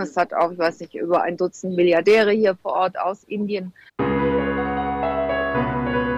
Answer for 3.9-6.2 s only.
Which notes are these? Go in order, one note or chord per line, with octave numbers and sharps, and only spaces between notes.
C#2 C#3 G#3 C#4 G#4
B4
B4
C#5
F#5
F#5
E5
C#5
C#2 B2 B3 B4
C#5
B4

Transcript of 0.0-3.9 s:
Es hat auch, ich weiß nicht, über ein Dutzend Milliardäre hier vor Ort aus Indien